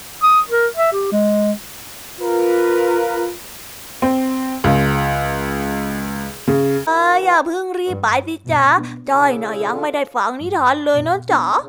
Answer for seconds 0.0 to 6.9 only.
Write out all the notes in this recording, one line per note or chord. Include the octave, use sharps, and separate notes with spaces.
D#6
A#4
E5
G4
G#3
F4 A#4 B4
C4
C#2
C#3